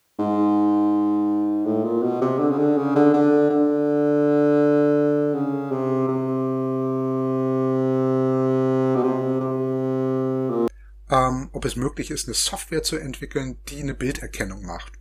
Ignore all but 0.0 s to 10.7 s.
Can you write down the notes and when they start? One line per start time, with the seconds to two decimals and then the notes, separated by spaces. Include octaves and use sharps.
0.19 G#2
1.66 A2
1.84 A#2
2.02 B2
2.21 C3
2.39 D3
2.50 C#3
2.59 D3
2.77 C#3
2.96 D3
3.14 D3
3.50 D3
5.34 C#3
5.71 C3
6.08 C3
8.95 B2
9.04 C3
9.40 C3
10.50 A#2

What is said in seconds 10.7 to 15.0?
ähm, ob es möglich ist, eine Software zu entwickeln, die eine Bilderkennung macht.